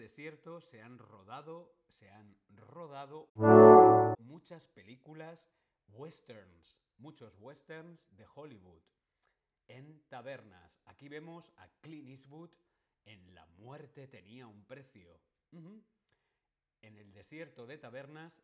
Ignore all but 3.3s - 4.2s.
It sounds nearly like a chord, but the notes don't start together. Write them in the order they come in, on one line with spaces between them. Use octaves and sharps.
A2 D4 F#3